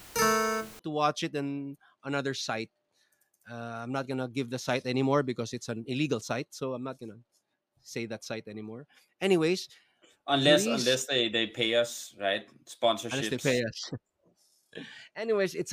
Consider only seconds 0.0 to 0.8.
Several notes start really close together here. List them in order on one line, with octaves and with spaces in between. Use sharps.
A#4 A4 A3